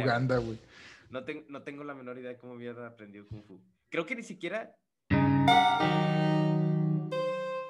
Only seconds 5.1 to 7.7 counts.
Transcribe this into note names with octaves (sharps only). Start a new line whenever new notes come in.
G2 C#3 D#4
G4 A#4 F#5
D#3 F#3 D#4 G4
C5